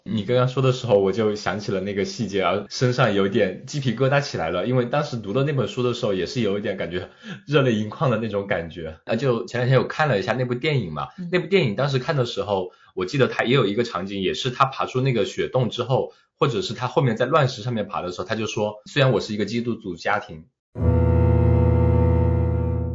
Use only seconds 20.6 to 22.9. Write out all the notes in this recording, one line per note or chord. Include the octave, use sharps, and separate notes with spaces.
E2 A#2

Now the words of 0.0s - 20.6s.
你刚刚说的时候，我就想起了那个细节，而身上有点鸡皮疙瘩起来了。因为当时读的那本书的时候，也是有一点感觉热泪盈眶的那种感觉。啊，就前两天我看了一下那部电影嘛，那部电影当时看的时候，我记得他也有一个场景，也是他爬出那个雪洞之后，或者是他后面在乱石上面爬的时候，他就说，虽然我是一个基督徒家庭。